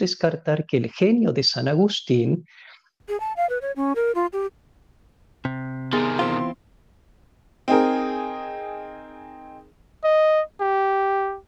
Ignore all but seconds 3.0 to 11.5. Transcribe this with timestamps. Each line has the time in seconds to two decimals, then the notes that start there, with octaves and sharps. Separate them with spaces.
3.09 G#4
3.20 A5
3.37 F5
3.50 B4
3.62 C#5
3.76 C#4
3.96 A#4
4.15 F4
4.33 G4
5.45 C3
5.93 C3 D#3 B3 G#4
6.19 E3 C4 F4 C6
7.68 C4 D#4 G#4 A#4
10.04 D#5
10.61 G4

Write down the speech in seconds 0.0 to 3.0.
descartar que el genio de San Agustín